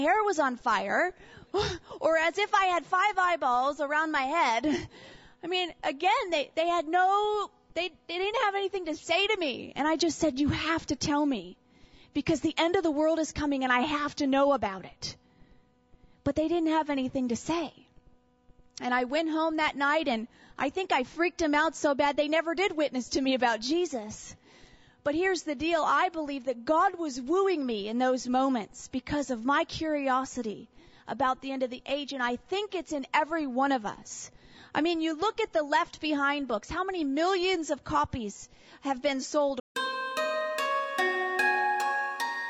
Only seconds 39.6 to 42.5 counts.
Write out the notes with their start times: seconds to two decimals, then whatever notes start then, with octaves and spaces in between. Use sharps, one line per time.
39.76 C5
40.17 D#5
40.58 C#5
40.98 F#4
41.39 G#5
41.80 C#5
42.20 A#5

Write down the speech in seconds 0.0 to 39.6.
hair was on fire, or as if I had five eyeballs around my head. I mean, again, they, they had no, they, they didn't have anything to say to me. And I just said, you have to tell me. Because the end of the world is coming and I have to know about it. But they didn't have anything to say. And I went home that night and I think I freaked them out so bad they never did witness to me about Jesus. But here's the deal. I believe that God was wooing me in those moments because of my curiosity about the end of the age. And I think it's in every one of us. I mean, you look at the Left Behind books. How many millions of copies have been sold